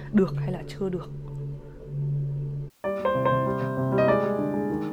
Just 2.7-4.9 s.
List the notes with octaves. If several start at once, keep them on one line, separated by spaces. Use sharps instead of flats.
G3 D5
G3
C5
C3
C5
C3
G3
C3
C3
G3
D#5
G#3 D5
G#3
D3
G#3
D#3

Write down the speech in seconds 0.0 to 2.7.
được hay là chưa được.